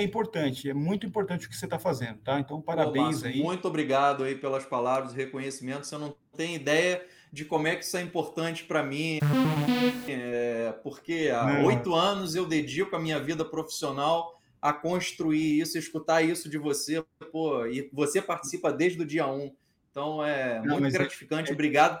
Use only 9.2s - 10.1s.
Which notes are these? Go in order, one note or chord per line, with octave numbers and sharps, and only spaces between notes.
D3
C4
D#3
D3
B3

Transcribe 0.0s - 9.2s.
importante, é muito importante o que você está fazendo, tá? Então, parabéns Ô, aí. Muito obrigado aí pelas palavras, reconhecimento. Você não tem ideia de como é que isso é importante para mim,